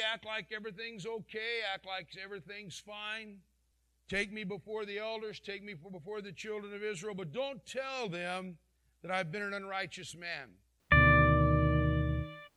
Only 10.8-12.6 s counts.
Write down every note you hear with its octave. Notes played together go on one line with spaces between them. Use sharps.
D2 B2 D#3 D5